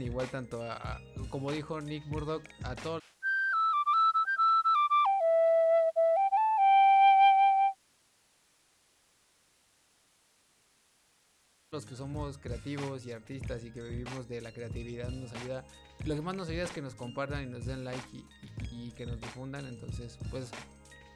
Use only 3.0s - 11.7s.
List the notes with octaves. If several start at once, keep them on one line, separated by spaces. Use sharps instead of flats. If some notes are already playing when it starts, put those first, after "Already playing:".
G6
E6
D6
D6
E6
E6
G6
E6
E6
D6
D6
G5
E5
E5
G5
G5
A5
G5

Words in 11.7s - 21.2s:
los que somos creativos y artistas y que vivimos de la creatividad nos ayuda, lo que más nos ayuda es que nos compartan y nos den like y, y- y que nos difundan, entonces pues